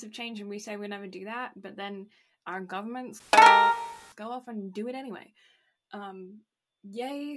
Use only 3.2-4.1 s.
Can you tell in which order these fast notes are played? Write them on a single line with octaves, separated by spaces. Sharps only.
G#3 A4 A#4 G4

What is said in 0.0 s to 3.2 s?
have changed, and we say we never do that, but then our governments